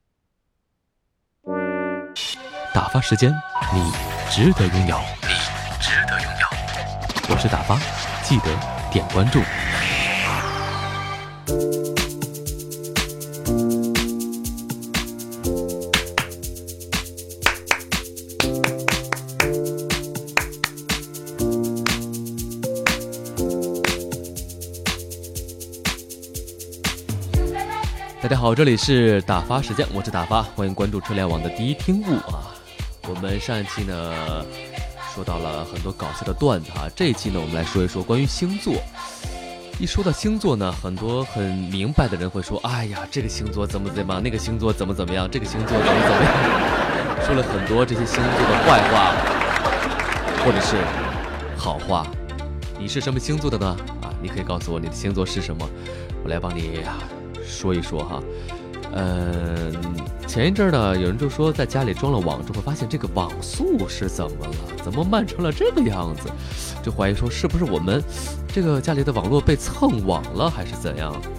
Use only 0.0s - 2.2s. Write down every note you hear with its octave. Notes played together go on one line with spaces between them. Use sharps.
F#2 D4